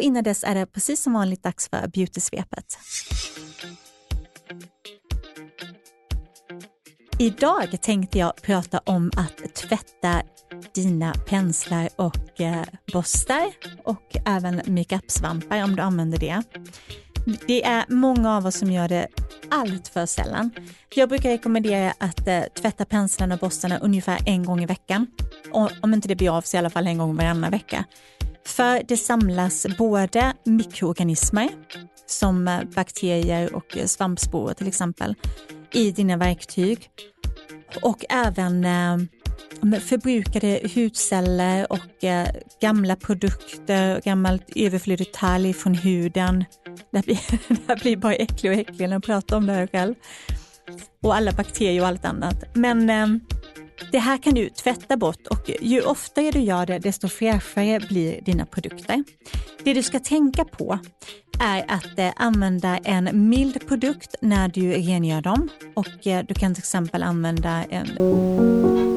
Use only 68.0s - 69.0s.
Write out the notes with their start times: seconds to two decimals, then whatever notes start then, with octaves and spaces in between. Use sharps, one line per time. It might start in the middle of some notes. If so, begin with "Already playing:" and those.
Already playing: F#3 F#4
68.12 F#3
68.38 A#3
68.64 F#4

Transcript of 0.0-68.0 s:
innan dess är det precis som vanligt dags för beautysvepet. Idag tänkte jag prata om att tvätta dina penslar och eh, borstar och även makeup-svampar om du använder det. Det är många av oss som gör det allt för sällan. Jag brukar rekommendera att eh, tvätta penslarna och borstarna ungefär en gång i veckan. Och, om inte det blir av så i alla fall en gång varannan vecka. För det samlas både mikroorganismer som eh, bakterier och eh, svampsporer till exempel i dina verktyg och även eh, förbrukade hudceller och eh, gamla produkter, gammalt överflödig talg från huden. Det här blir, det här blir bara äcklig och äcklig när jag pratar om det här själv. Och alla bakterier och allt annat. Men eh, det här kan du tvätta bort och ju oftare du gör det, desto fräschare blir dina produkter. Det du ska tänka på är att eh, använda en mild produkt när du rengör dem. Och eh, Du kan till exempel använda en